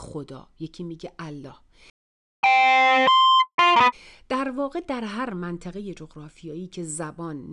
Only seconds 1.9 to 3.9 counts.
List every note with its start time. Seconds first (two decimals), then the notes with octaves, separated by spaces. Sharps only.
2.44 C5 G5
3.07 C6
3.59 F4
3.76 A#3 B3